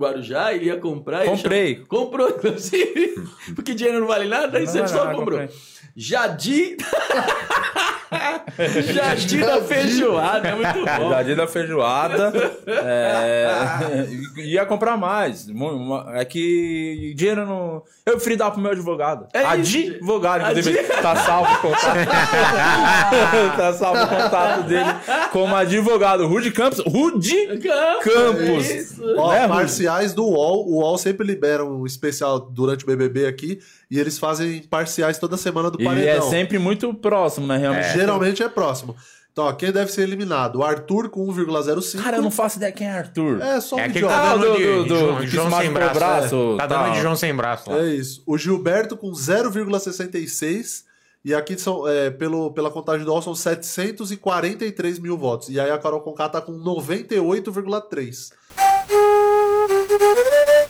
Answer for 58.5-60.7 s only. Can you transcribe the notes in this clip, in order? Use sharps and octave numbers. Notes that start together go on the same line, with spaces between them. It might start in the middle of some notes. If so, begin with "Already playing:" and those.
G5
G#4
G4
G#4
G#4
B4
C5
D5
D5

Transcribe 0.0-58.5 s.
Guarujá, ele ia comprar. e Comprei. chama- Comprou, inclusive. Porque dinheiro não vale nada, aí você só comprou. comprei. Jadi. Jadi da Feijoada, é muito bom. Jardim da feijoada. é, ia comprar mais. É que dinheiro não. Eu preferi dar pro meu advogado. É advogado, inclusive. Adi- Tá salvo o contato. tá salvo o contato dele como advogado. Rude Campos. Rude Campos. É Isso. Ó, Né, Rude? parciais do UOL. O UOL sempre libera um especial durante o BBB aqui. E eles fazem parciais toda semana do E é paredão. sempre muito próximo, né? Realmente. Geralmente é próximo. Então, ó, quem deve ser eliminado? O Arthur com 1,05. Cara, eu não faço ideia quem é Arthur. É só um É aquele tá Ah, dando do- de, do- João, que João se sem braço. o braço, é. Tá dando de João sem braço lá. É isso. O Gilberto com 0,66. E aqui são, é, pelo, pela contagem do UOL são 743 mil votos. E aí a Carol Conká tá com 98,3.